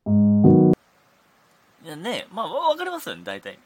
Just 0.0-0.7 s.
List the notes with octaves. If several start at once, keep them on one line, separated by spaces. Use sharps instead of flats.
G#2
D#3 F#3 B3